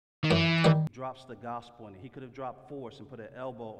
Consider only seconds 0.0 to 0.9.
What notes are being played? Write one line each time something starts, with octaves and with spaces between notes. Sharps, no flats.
D#3
F#2 E3
D#3 G3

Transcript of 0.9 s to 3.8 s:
drops the gospel in it. He could have dropped force and put an elbow